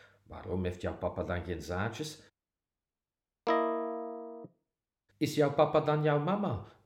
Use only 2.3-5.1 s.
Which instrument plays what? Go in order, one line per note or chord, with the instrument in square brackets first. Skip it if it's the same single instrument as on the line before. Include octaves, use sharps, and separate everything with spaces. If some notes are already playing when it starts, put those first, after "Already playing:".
[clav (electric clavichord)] A#3 E4 D#5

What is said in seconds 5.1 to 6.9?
Is jouw papa dan jouw mama?